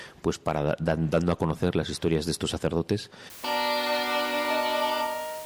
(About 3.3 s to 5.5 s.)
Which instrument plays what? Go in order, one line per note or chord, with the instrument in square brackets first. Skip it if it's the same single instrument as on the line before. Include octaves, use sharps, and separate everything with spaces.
[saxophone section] B3 F#4 D5 [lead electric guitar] D4 [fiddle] A#4
[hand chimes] D#5